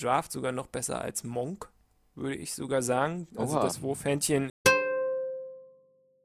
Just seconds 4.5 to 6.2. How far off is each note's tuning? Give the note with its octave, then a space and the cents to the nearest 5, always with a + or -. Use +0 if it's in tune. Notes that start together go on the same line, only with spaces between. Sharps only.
C5 +0